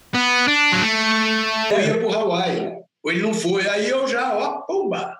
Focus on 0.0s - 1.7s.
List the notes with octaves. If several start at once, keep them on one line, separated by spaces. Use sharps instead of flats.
B3
D4
F#3
A3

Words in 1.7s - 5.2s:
não ia para o Hawaii. Ou ele não foi. Aí eu já, ó, pumba.